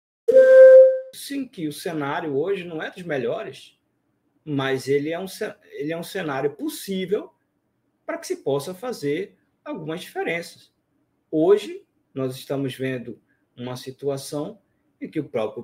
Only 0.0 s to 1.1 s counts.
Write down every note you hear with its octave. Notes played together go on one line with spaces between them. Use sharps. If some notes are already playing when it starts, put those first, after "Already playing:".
A#4
C5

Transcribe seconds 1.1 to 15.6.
sim que o cenário hoje não é dos melhores, mas ele é um, ele é um cenário possível para que se possa fazer algumas diferenças. Hoje, nós estamos vendo uma situação em que o próprio